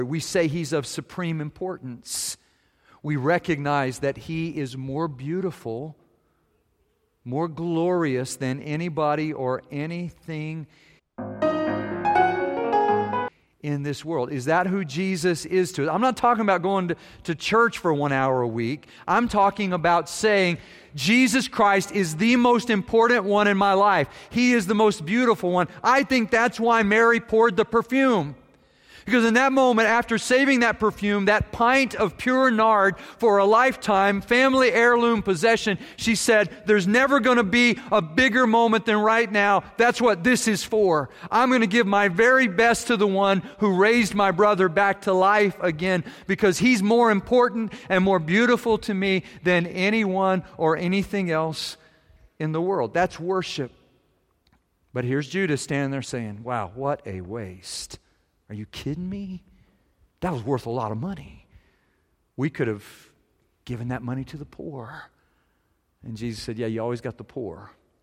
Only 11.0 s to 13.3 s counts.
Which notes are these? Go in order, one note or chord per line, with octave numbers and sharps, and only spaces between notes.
G#1
F3 D#4 D#5
G#1
F3
G#5
F3 F#4 F#5
C#4
A#4
A#3
G#4
G#2 G#4
B3 B4